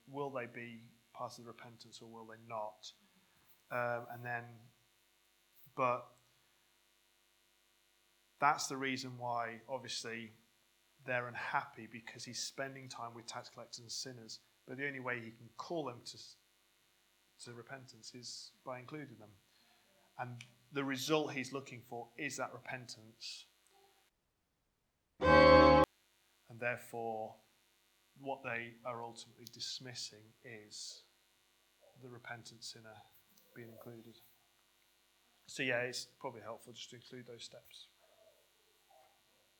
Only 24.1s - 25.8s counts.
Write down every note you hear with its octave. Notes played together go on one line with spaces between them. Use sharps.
D#2 C#4 C5